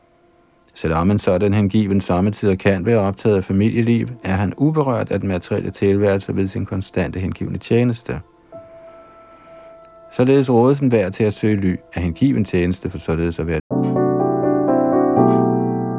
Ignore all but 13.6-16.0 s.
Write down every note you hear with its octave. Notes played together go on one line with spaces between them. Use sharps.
C3 F#3 A3 D4
D4 F#4
E4 G4
D4 F#4
C4 E4
D4 F#4
B2 F#3 A3 E4 G4